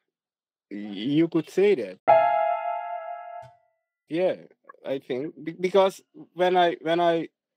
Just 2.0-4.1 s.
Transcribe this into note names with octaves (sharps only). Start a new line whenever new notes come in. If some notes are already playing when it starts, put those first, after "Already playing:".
E5 F5 G#5 A5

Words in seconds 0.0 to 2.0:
you could say that.